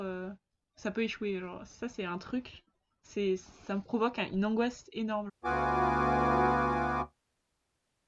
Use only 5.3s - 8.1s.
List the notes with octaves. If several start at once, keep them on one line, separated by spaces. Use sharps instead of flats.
D2 B3 F4 F#4 G#5 D6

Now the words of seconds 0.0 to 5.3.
euh, ça peut échouer. Genre, ça, c'est un truc. C'est, ça me provoque un- une angoisse énorme.